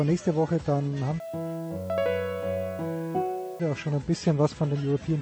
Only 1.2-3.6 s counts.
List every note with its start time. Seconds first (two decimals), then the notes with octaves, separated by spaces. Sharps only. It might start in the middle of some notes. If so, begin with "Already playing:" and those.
Already playing: E5
1.33 E3
1.70 F#2
1.90 E5
1.98 C#5
2.06 F#2 B4
2.43 F#2
2.79 E3
3.15 F#4